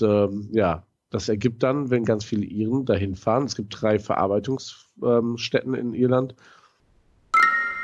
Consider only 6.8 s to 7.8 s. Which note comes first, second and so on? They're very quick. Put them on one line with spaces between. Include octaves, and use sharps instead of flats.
E6 C7 F6 A#6